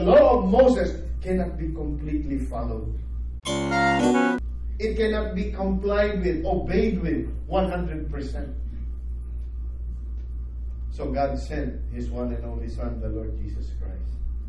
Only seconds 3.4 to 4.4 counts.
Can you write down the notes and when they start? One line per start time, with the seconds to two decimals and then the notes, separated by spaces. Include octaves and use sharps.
3.45 C#2 D5 C6 C#6
3.71 F5 A#5 F6
3.99 B2 D#3 B3 D4 F#4
4.14 F3 C#4 B4